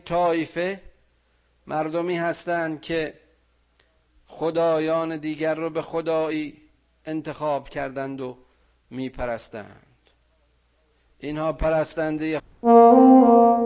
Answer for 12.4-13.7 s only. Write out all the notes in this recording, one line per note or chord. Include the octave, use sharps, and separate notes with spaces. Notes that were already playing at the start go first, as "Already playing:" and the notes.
A#3
C4
A#3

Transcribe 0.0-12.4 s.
طایفه مردمی هستند که خدایان دیگر رو به خدایی انتخاب کردند و میپرستند. اینها پرستنده